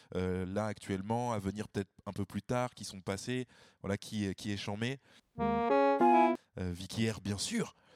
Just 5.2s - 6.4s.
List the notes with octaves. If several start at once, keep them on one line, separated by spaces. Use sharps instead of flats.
D#2 G#3 A#3
C#4 G#4
B3 F4 F5 G#5
E4